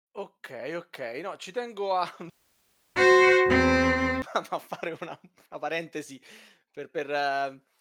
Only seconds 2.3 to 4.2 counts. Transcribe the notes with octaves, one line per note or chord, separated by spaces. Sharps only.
F#4 C5
E2 C4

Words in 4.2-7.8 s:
a fare una, una parentesi per, per, uh,